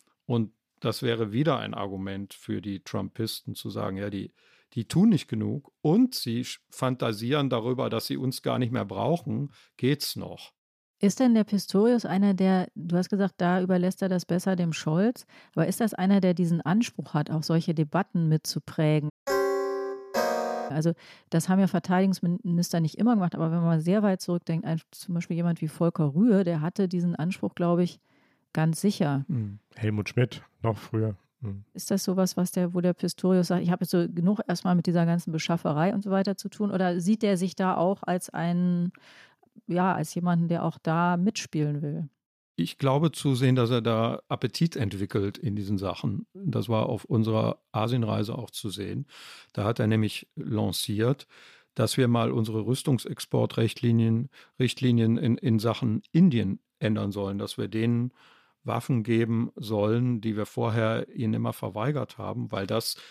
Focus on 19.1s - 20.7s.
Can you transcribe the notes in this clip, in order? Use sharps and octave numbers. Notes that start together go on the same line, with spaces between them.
C#4 G4 C5
F#3 A#3 B3 D#4 C5